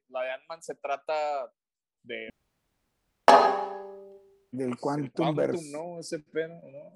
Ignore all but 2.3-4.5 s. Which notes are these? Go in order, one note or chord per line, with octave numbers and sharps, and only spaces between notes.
G3 G#4